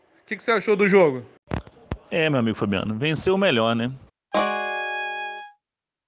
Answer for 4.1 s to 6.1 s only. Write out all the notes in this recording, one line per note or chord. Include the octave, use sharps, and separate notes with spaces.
G#3 F#4 D5 G#5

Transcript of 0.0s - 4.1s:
O que, que você achou do jogo? É, meu amigo Fabiano, venceu o melhor, né?